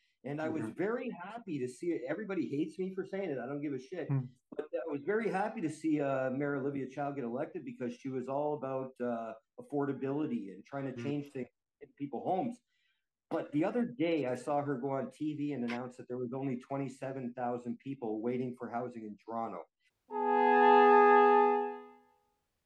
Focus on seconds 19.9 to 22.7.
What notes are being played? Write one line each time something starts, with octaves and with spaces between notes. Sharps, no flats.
B3 G#4 A5